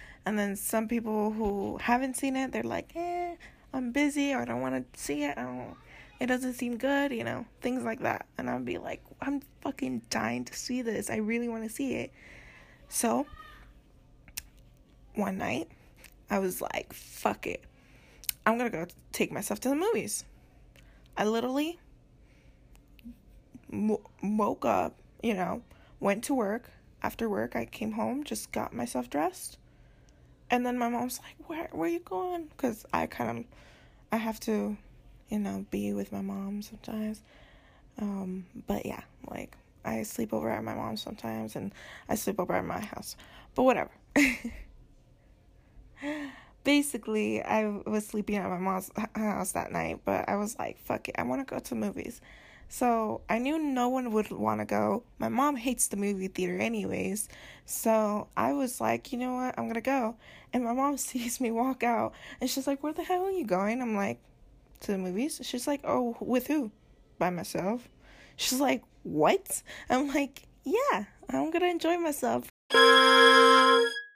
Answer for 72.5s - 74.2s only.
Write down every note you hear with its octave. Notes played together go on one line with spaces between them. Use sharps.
C4 A#4 G#6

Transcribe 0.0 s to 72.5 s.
and then some people who haven't seen it they're like eh i'm busy or i don't want to see it. I don't it doesn't seem good you know things like that. And i'll be like i'm fucking dying to see this. I really want to see it. So one night i was like fuck it. I'm gonna go take myself to the movies. I literally woke up, you know, went to work. After work, I came home, just got myself dressed. And then my mom's like, "Where where you going?" Cuz I kind of I have to, you know, be with my mom sometimes. Um, but yeah, like I sleep over at my mom's sometimes and I sleep over at my house. But whatever. Basically, I was sleeping at my mom's house that night, but I was like, fuck it, I want to go to movies. So I knew no one would want to go. My mom hates the movie theater, anyways. So I was like, you know what? I'm going to go. And my mom sees me walk out and she's like, where the hell are you going? I'm like, to the movies. She's like, oh, with who? By myself. She's like, what? I'm like, yeah, I'm going to enjoy myself.